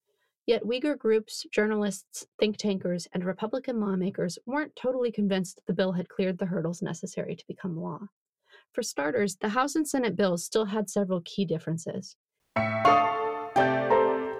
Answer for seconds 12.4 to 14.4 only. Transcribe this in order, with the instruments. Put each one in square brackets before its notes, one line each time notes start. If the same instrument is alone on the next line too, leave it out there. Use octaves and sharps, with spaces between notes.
[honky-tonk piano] A2 E5 C#7
[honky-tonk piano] D4 A4 [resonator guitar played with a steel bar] F5 [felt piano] C#6 D#6
[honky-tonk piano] C3 D5 G6 [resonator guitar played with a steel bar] A3 G5
[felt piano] A4 C5 A#5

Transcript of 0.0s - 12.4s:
Yet Uyghur groups, journalists, think tankers, and Republican lawmakers weren't totally convinced the bill had cleared the hurdles necessary to become law. For starters, the House and Senate bills still had several key differences,